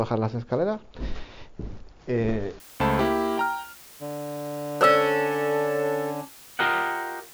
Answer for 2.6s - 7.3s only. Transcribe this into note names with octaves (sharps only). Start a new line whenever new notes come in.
C#2 A3 C5 A5 B5
A#3 E4 G4
G5 A#5 F6
D3
C#4 D4 A4 C5 D5 E6
F4 G4 A#4 D#5 F#5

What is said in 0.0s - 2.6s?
bajar las escaleras. Eh,